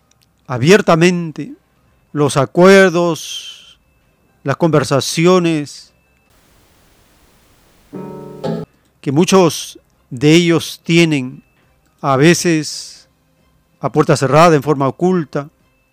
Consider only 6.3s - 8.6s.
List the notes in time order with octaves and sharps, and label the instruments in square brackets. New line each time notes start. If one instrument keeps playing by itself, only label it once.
[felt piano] D3 F#3 G#3
[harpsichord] C3 E3 A3 [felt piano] G#4 A4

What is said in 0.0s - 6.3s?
abiertamente los acuerdos, las conversaciones